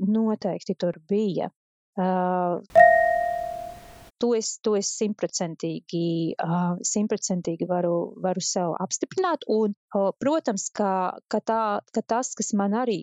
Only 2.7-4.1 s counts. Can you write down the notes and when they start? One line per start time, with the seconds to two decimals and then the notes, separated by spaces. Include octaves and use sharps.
2.75 E5 F5 A#6